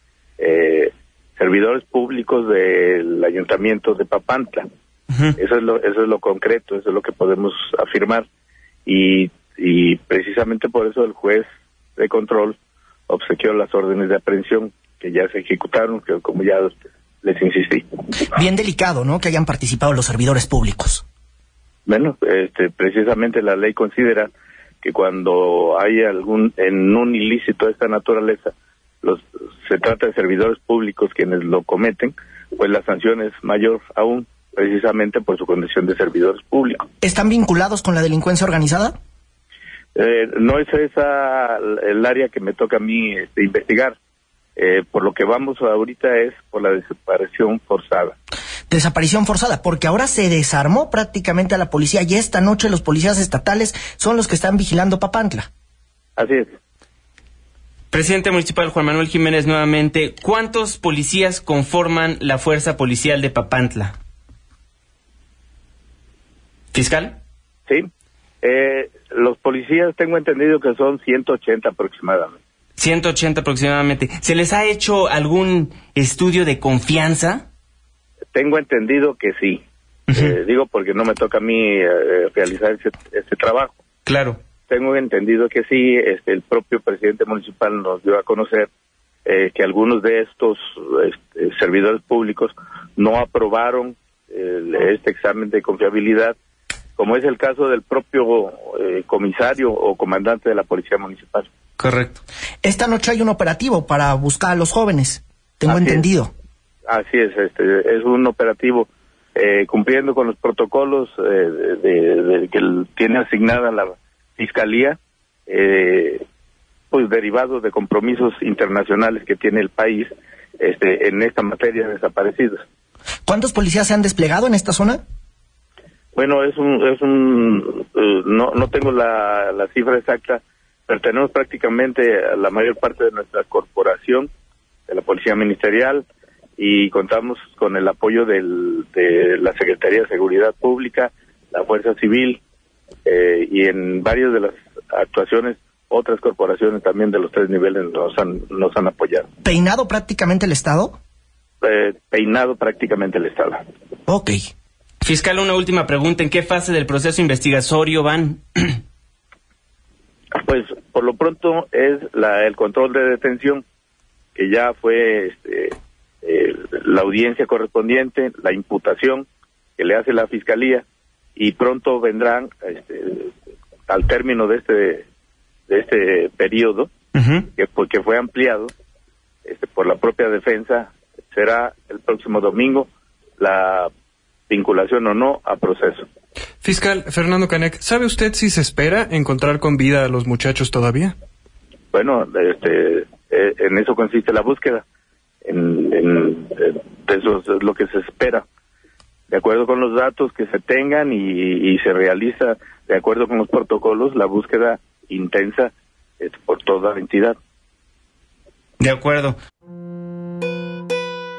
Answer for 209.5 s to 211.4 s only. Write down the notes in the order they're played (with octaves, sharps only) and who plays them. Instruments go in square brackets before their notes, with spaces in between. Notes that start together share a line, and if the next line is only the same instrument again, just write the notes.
[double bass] F3
[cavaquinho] B4
B4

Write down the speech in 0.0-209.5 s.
eh, servidores públicos del ayuntamiento de Papantla. Eso es lo eso es lo concreto, eso es lo que podemos afirmar y y precisamente por eso el juez de control obsequió las órdenes de aprehensión que ya se ejecutaron, que como ya les insistí. Bien delicado, ¿no? Que hayan participado los servidores públicos. Bueno, este, precisamente la ley considera que cuando hay algún en un ilícito de esta naturaleza, los se trata de servidores públicos quienes lo cometen, pues la sanción es mayor aún, precisamente por su condición de servidores públicos. ¿Están vinculados con la delincuencia organizada? Eh, no es esa el área que me toca a mí este, investigar. Eh, por lo que vamos ahorita es por la desaparición forzada. Desaparición forzada, porque ahora se desarmó prácticamente a la policía y esta noche los policías estatales son los que están vigilando Papantla. Así es. Presidente municipal Juan Manuel Jiménez, nuevamente, ¿cuántos policías conforman la fuerza policial de Papantla? ¿Fiscal? Sí. Eh, los policías tengo entendido que son 180 aproximadamente. 180 aproximadamente. ¿Se les ha hecho algún estudio de confianza? Tengo entendido que sí. Eh, digo porque no me toca a mí eh, realizar ese, ese, trabajo. Claro. Tengo entendido que sí. Este, el propio presidente municipal nos dio a conocer eh, que algunos de estos este, servidores públicos no aprobaron este examen de confiabilidad como es el caso del propio eh, comisario o comandante de la Policía Municipal. Correcto. Esta noche hay un operativo para buscar a los jóvenes, tengo entendido. Así es, este, es un operativo eh, cumpliendo con los protocolos eh, de, que tiene asignada la Fiscalía, pues derivados de compromisos internacionales que tiene el país este, en esta materia de desaparecidos. ¿Cuántos policías se han desplegado en esta zona? Bueno, es un, es un eh, no, no tengo la, la cifra exacta, pero tenemos prácticamente la mayor parte de nuestra corporación, de la Policía Ministerial, y contamos con el apoyo del, de la Secretaría de Seguridad Pública, la Fuerza Civil, eh, y en varias de las actuaciones otras corporaciones también de los tres niveles nos han, nos han apoyado. ¿Peinado prácticamente el Estado? Eh, peinado prácticamente el Estado. Ok. Fiscal, una última pregunta. ¿En qué fase del proceso investigatorio van? pues por lo pronto es la, el control de detención, que ya fue este, eh, la audiencia correspondiente, la imputación que le hace la Fiscalía, y pronto vendrán, este, al término de este, de este periodo, que, porque fue ampliado este, por la propia defensa, será el próximo domingo la vinculación o no a proceso. Fiscal Fernando Canek, ¿sabe usted si se espera encontrar con vida a los muchachos todavía? Bueno, este, eh, en eso consiste la búsqueda. En, en, eso es lo que se espera. De acuerdo con los datos que se tengan y, se realiza de acuerdo con los protocolos, la búsqueda intensa por toda la entidad. De acuerdo.